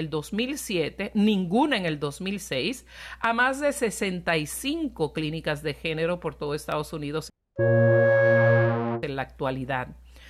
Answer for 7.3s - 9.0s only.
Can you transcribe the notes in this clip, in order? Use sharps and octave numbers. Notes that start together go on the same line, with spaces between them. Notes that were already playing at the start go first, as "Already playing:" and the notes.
A#2 C#5